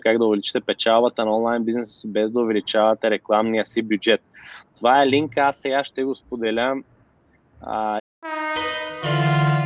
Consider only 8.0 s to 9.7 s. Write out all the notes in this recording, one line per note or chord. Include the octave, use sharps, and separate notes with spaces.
D#4
B4 D#5
D3 E3 F4